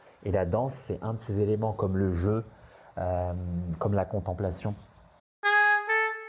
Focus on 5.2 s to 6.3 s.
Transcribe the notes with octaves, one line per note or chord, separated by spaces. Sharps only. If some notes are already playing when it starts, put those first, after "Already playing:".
G#4
A4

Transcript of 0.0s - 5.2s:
Et la danse, c'est un de ces éléments comme le jeu, euh, comme la contemplation.